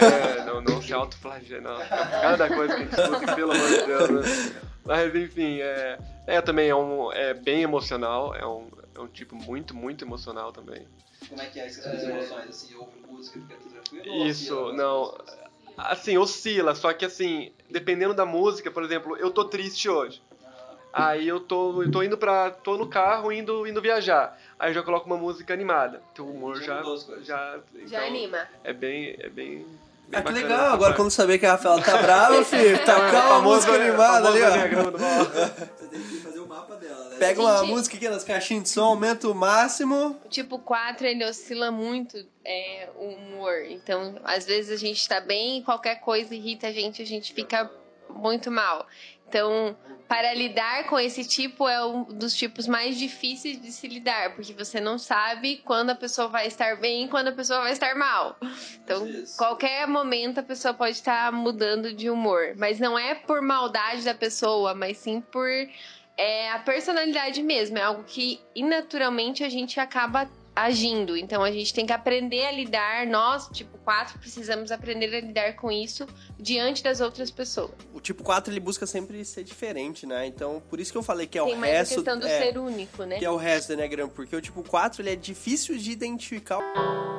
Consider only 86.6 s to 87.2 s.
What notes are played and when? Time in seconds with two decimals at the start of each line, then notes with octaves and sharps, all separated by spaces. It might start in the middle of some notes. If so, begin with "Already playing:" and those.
Already playing: E4 G4
86.75 C#3 E3 G3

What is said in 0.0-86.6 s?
É, não, não se autoflagela, não. Cada coisa que a gente escuta, pelo amor de Deus, né? Mas enfim, é. É, também é, um, é bem emocional, é um, é um tipo muito, muito emocional também. Como é que é essas é... emoções? Assim, ouve música, fica tranquilo? Isso, não. Assim, oscila, só que assim, dependendo da música, por exemplo, eu tô triste hoje. Aí eu tô, eu tô indo pra. tô no carro indo, indo viajar. Aí eu já coloco uma música animada. Teu humor já. Já, já, então, já anima. É bem. É bem ah, que legal. Agora quando saber que a Rafaela tá brava, filho, tá com a música animada ali, ó. Você tem que fazer o mapa dela, né? Pega uma Gente, música aqui nas caixinhas de som, aumenta o máximo. O tipo 4, ele oscila muito é, o humor. Então, às vezes a gente tá bem e qualquer coisa irrita a gente, a gente fica muito mal. Então, para lidar com esse tipo é um dos tipos mais difíceis de se lidar, porque você não sabe quando a pessoa vai estar bem e quando a pessoa vai estar mal. Então, Isso. qualquer momento a pessoa pode estar mudando de humor, mas não é por maldade da pessoa, mas sim por é, a personalidade mesmo. É algo que inaturalmente a gente acaba agindo. Então a gente tem que aprender a lidar, nós, tipo 4, precisamos aprender a lidar com isso diante das outras pessoas. O tipo 4 ele busca sempre ser diferente, né? Então por isso que eu falei que é tem o mais resto. a questão do é, ser único, né? Que é o resto do Enneagram, porque o tipo 4 ele é difícil de identificar